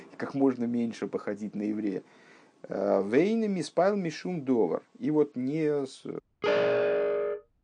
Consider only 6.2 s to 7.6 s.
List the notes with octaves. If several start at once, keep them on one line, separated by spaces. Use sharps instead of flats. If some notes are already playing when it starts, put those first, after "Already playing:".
G#4 A#4 D5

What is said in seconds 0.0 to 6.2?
как можно меньше походить на еврея. Вейнами спал мишум довар. И вот не